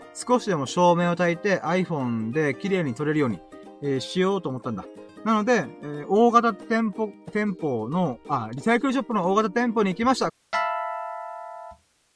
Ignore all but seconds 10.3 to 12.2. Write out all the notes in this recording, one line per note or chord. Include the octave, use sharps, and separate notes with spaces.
E5 F5 A5 B5 E6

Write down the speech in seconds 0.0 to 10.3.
少しでも照明を焚いて iPhone で綺麗に撮れるように、えー、しようと思ったんだ。なので、えー、大型店舗、店舗の、あ、リサイクルショップの大型店舗に行きました。